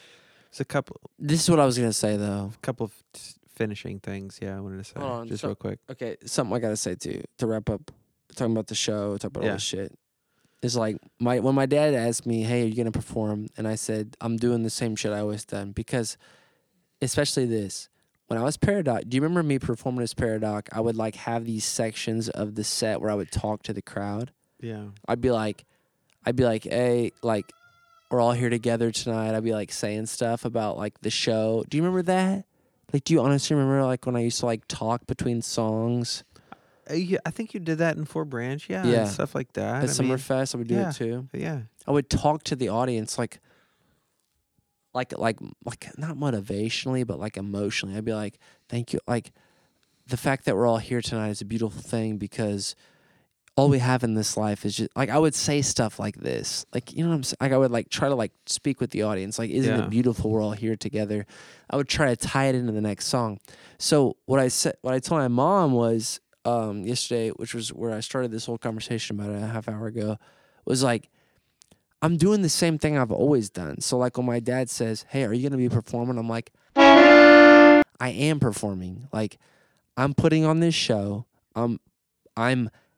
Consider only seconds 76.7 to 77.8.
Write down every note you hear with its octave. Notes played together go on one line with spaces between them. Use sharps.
C#4 E4
D4 F4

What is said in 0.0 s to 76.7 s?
It's a couple, This is what I was gonna say though. A couple of t- finishing things. Yeah, I wanted to say Hold on, just so- real quick. Okay, something I gotta say too to wrap up. Talking about the show, talking about all Yeah. this shit. Is like my when my dad asked me, "Hey, are you gonna perform?" and I said, "I'm doing the same shit I always done," because, especially this. When I was Paradox, do you remember me performing as Paradox? I would like have these sections of the set where I would talk to the crowd. Yeah, I'd be like, I'd be like, hey, like, we're all here together tonight. I'd be like saying stuff about like the show. Do you remember that? Like, do you honestly remember like when I used to like talk between songs? Uh, you, I think you did that in Four Branch, yeah, Yeah. and stuff like that. At I mean, Summerfest, I would do yeah. it too. yeah, I would talk to the audience like like like like not motivationally but like emotionally. I'd be like, "Thank you." Like the fact that we're all here tonight is a beautiful thing because all we have in this life is just like I would say stuff like this. Like, you know what I'm saying? Like I would like try to like speak with the audience. Like, isn't Yeah. it beautiful we're all here together? I would try to tie it into the next song. So what I said what I told my mom was um yesterday, which was where I started this whole conversation about a half hour ago, was like I'm doing the same thing I've always done. So like when my dad says, "Hey, are you going to be performing?" I'm like,